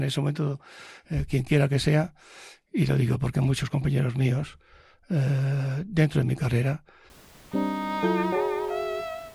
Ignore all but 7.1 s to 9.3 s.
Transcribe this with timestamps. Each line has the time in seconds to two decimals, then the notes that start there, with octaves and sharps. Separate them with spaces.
7.53 G3 C4 D4 D#4
8.03 F#3 E4 F4 A4 G6
8.32 F#4 G#4 C#5 A5
8.71 E5 F5